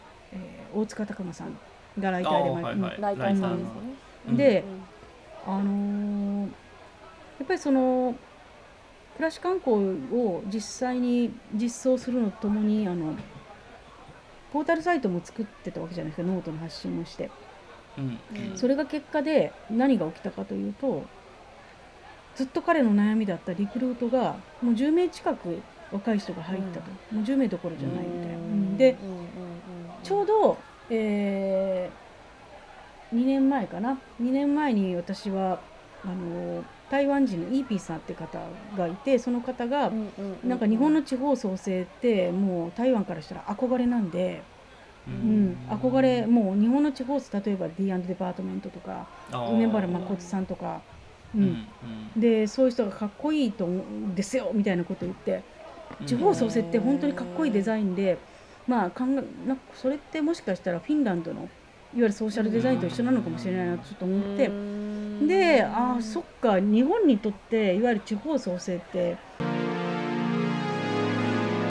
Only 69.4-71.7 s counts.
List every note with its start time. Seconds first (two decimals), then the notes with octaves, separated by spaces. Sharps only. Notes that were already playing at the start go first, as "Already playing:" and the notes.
Already playing: D3 F3 A#3
69.55 A4
70.05 G#4
70.53 A2 F3 G#3 B3 D4